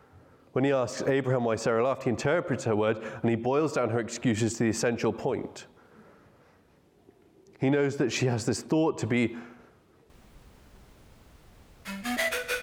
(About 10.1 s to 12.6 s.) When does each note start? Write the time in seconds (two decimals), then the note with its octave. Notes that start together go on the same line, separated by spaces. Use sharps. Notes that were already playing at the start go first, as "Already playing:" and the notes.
11.86 G3
12.04 B3
12.18 E5
12.32 B4
12.48 B4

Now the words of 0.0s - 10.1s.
When he asks Abraham why Sarah laughed, he interprets her word and he boils down her excuses to the essential point. He knows that she has this thought to be